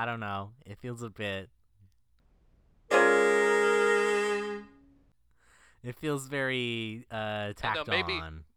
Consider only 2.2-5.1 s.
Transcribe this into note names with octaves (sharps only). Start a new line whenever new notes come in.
G#3 C#4 F4 A#4 D5